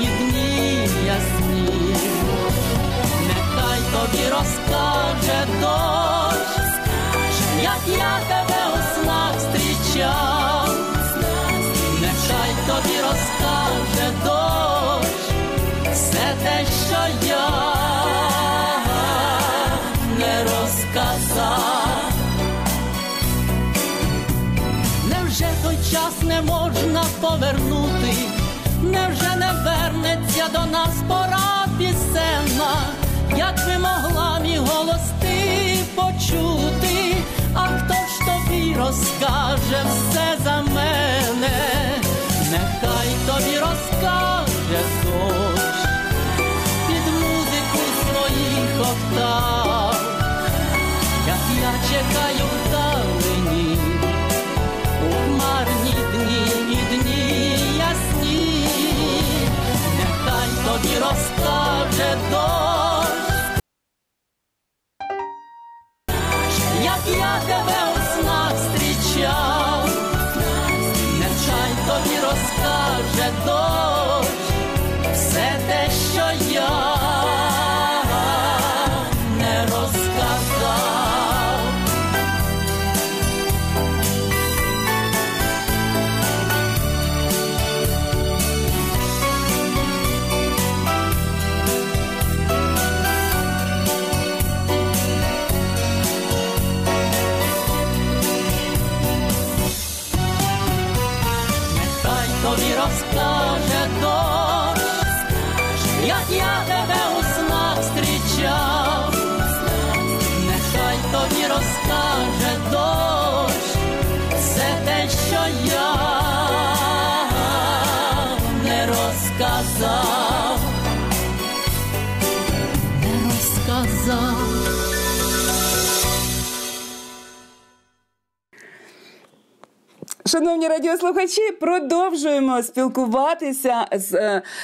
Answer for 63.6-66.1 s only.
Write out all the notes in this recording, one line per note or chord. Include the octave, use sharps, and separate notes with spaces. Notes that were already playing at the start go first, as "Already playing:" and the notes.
G5
G4
A#5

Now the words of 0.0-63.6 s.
тобі розкаже дощ, як я тебе у снах зустрічав, нехай тобі розкаже дощ, все те, що я не розказав. Невже той час не можна повернути? Невже не вернеться до нас пора пісенна? Як би могла мій голос ти почути? А хто ж тобі розкаже все за мене? Нехай тобі розкаже дощ під музику своїх октав, як я чекаю вдалині у хмарні дні і дні ясні, нехай тобі розкаже дощ,